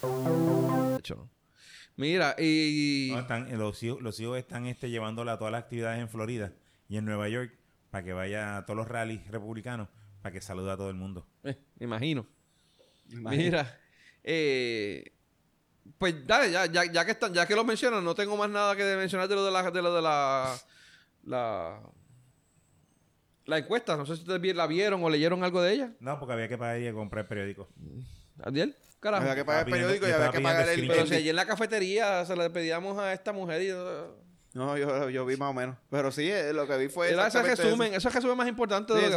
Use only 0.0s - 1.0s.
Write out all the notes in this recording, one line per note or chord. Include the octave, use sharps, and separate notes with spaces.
C3
E3
C3
C4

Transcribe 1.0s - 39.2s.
hecho no. Mira, y. No, están, los, hijos, los hijos están este, llevándola a todas las actividades en Florida y en Nueva York para que vaya a todos los rallies republicanos para que salude a todo el mundo. Eh, me imagino. Mira, eh, pues dale, ya, ya, ya que están, ya que lo mencionan, no tengo más nada que mencionar de lo de la, de lo de la, la, la encuesta. No sé si ustedes la vieron o leyeron algo de ella. No, porque había que pagar y comprar periódicos. Adiel. Carajo. Había que pagar el periódico y había que pagar el... Pero si allí en la cafetería se le pedíamos a esta mujer y... No, yo, yo vi más o menos. Pero sí, eh, lo que vi fue Era ese resumen, eso. eso es el resumen más importante de Sí, lo que